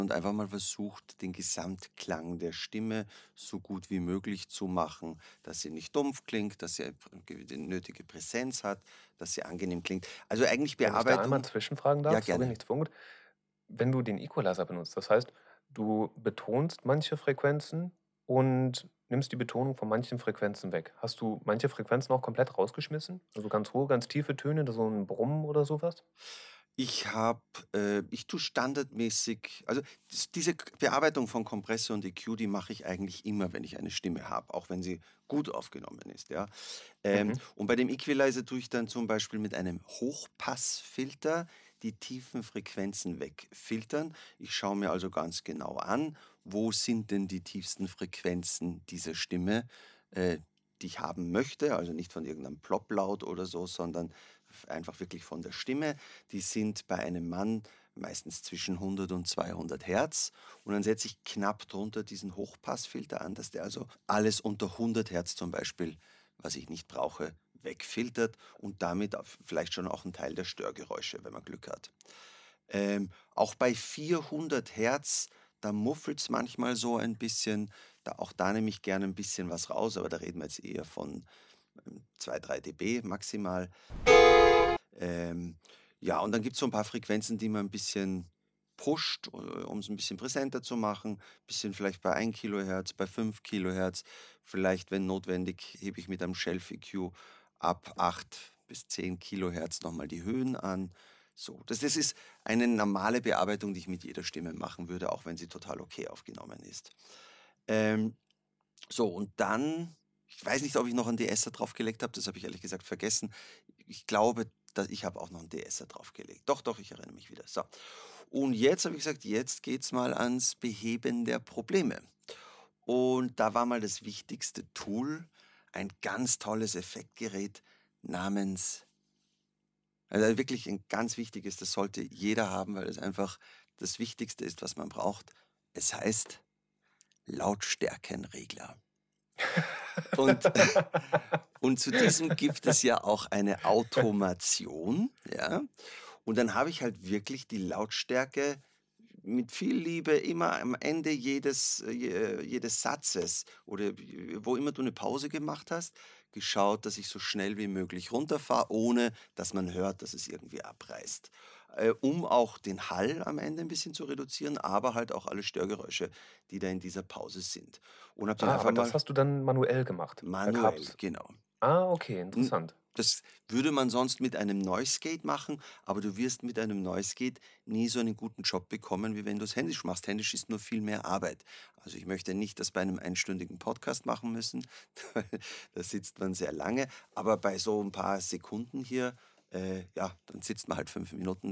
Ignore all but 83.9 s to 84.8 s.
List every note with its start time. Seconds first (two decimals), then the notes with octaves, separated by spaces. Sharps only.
84.07 B3 F4 G#4 A4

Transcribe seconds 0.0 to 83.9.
und einfach mal versucht, den Gesamtklang der Stimme so gut wie möglich zu machen, dass sie nicht dumpf klingt, dass sie die nötige Präsenz hat, dass sie angenehm klingt. Also eigentlich Bearbeitung... Wenn ich da einmal zwischenfragen darf, ja, gerne. Nichts verungut wenn du den Equalizer benutzt. Das heißt, du betonst manche Frequenzen und nimmst die Betonung von manchen Frequenzen weg. Hast du manche Frequenzen auch komplett rausgeschmissen? Also ganz hohe, ganz tiefe Töne, so ein Brummen oder sowas? Ich habe, äh, ich tue standardmäßig, also diese Bearbeitung von Kompressor und EQ, die mache ich eigentlich immer, wenn ich eine Stimme habe, auch wenn sie gut aufgenommen ist. Ja. Ähm, mhm. Und bei dem Equalizer tue ich dann zum Beispiel mit einem Hochpassfilter die tiefen Frequenzen wegfiltern. Ich schaue mir also ganz genau an, wo sind denn die tiefsten Frequenzen dieser Stimme, äh, die ich haben möchte, also nicht von irgendeinem Plop-Laut oder so, sondern einfach wirklich von der Stimme. Die sind bei einem Mann meistens zwischen 100 und 200 Hertz. Und dann setze ich knapp drunter diesen Hochpassfilter an, dass der also alles unter 100 Hertz zum Beispiel, was ich nicht brauche, wegfiltert und damit vielleicht schon auch einen Teil der Störgeräusche, wenn man Glück hat. Ähm, auch bei 400 Hertz, da muffelt es manchmal so ein bisschen. Da, auch da nehme ich gerne ein bisschen was raus, aber da reden wir jetzt eher von 2, 3 dB maximal.